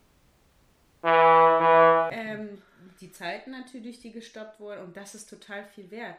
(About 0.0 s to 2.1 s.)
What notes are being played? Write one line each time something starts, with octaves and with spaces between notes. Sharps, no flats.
E3
E3